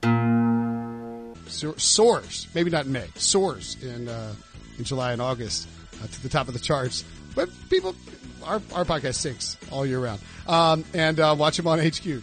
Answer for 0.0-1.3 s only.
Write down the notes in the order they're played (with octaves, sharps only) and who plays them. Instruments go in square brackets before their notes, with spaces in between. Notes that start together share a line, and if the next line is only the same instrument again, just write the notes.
[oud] A#2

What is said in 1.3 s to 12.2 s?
So- Soars, maybe not in May. Soars in uh, in July and August uh, to the top of the charts. But people, our our podcast sinks all year round. Um, and uh, watch him on HQ.